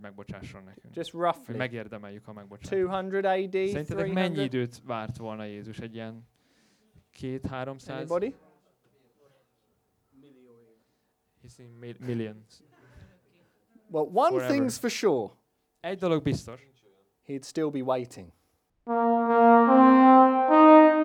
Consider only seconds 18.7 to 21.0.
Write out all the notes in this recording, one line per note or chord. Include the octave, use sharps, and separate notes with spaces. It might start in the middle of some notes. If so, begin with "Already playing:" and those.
A#3
A#3
C4
D#4